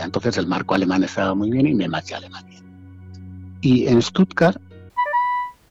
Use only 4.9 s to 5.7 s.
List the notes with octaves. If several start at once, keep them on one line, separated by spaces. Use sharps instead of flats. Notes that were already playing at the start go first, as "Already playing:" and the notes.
B5
D5
B5